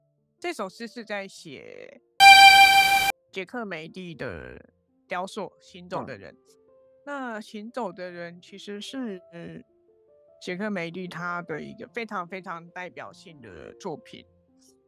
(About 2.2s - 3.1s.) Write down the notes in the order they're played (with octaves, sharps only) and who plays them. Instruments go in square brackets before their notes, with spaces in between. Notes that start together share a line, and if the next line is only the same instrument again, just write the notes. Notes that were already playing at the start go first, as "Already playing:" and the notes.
Already playing: [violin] G5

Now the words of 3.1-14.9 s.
杰克梅蒂的。雕塑行走的人，那行走的人其实是杰克梅蒂他的一个非常非常代表性的作品。